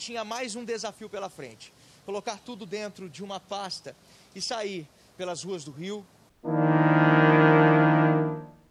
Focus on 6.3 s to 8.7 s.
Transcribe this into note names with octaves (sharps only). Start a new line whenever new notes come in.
D#3 F3 A#3 D4 E4